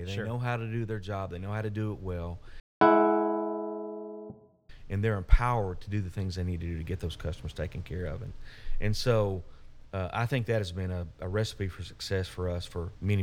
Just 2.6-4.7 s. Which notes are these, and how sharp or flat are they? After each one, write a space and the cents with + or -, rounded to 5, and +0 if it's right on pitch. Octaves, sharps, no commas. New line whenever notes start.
G#3 +35 E4 +0 F#5 +0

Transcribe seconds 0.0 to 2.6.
They Sure. know how to do their job. They know how to do it well,